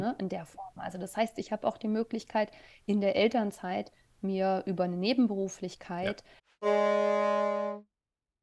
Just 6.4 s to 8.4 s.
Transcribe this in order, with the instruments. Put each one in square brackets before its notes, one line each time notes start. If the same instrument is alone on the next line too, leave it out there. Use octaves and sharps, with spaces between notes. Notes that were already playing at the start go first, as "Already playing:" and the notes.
[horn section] G#3 [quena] D5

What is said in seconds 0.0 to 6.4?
ne, in der Form. Also das heißt, ich habe auch die Möglichkeit, in der Elternzeit mir über eine Nebenberuflichkeit